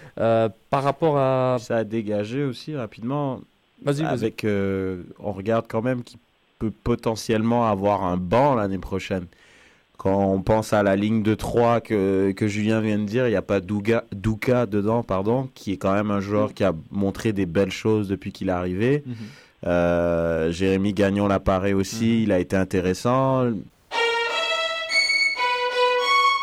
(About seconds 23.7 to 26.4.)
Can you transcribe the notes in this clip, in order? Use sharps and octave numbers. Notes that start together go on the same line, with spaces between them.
A#4
E5
C#7
B4
B4
C#6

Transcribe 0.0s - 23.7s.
Euh, par rapport à. Ça a dégagé aussi rapidement. Vas-y, vas-y. Avec, euh, on regarde quand même qu'il peut potentiellement avoir un banc l'année prochaine. Quand on pense à la ligne de 3 que, que Julien vient de dire, il n'y a pas Douga, Douka dedans, pardon, qui est quand même un joueur qui a montré des belles choses depuis qu'il est arrivé. Mhm. Euh, Jérémy Gagnon l'apparaît aussi, il a été intéressant,